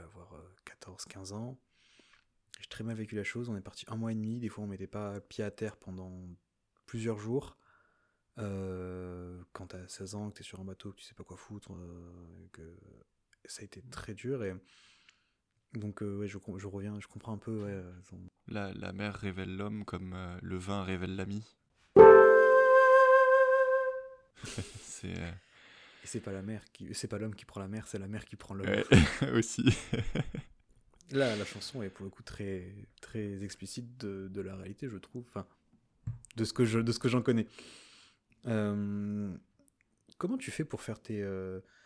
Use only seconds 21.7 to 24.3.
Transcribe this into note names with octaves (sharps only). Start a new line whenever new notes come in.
G4 A4 C5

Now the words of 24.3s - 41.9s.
c'est et c'est pas la mer qui, c'est pas l'homme qui prend la mer, c'est la mer qui prend l'homme. aussi. Là, la chanson est pour le coup très, très explicite de, de la réalité, je trouve. Enfin, de ce que je, de ce que j'en connais. Euh, comment tu fais pour faire tes, euh,